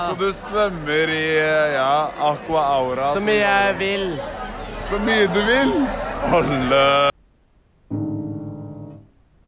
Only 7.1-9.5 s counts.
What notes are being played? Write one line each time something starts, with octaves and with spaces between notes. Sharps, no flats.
A1 G#2 D3 D#3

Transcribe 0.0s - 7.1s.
Så du svømmer i eh, ja, Aqua Aura? Så mye jeg vil. Så mye du vil? Alle